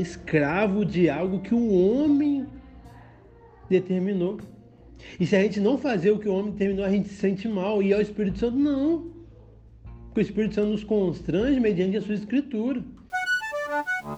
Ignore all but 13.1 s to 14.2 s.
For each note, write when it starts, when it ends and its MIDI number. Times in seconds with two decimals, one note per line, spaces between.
13.14 13.24 78
13.26 13.40 90
13.42 13.51 81
13.53 13.66 74
13.68 13.80 62
13.87 14.00 78
14.01 14.14 38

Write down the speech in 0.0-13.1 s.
escravo de algo que o homem determinou. E se a gente não fazer o que o homem determinou, a gente se sente mal. E é o Espírito Santo não. Porque o Espírito Santo nos constrange mediante a sua escritura.